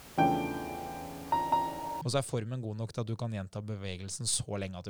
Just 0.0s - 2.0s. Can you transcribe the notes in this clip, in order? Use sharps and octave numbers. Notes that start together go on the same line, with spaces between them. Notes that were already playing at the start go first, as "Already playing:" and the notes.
E2 C#3 F3 A3 D4 G5
A#5
A#5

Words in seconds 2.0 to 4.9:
Og så er formen god nok til at du kan gjenta bevegelsen så lenge at